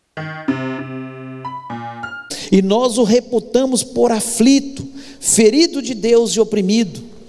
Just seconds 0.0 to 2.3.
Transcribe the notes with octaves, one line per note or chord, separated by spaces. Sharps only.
D#3
C3
C3
B5
A#2
F6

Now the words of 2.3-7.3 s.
e nós o reputamos por aflito, ferido de Deus e oprimido,